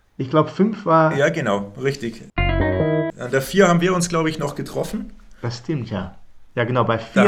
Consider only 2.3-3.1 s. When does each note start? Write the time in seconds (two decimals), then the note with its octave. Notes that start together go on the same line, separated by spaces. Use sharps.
2.38 F#1 F4
2.49 E4
2.60 F#2 D#4
2.72 E4
2.80 D#3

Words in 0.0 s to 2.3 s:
Ich glaube, 5 war, ja, genau, richtig.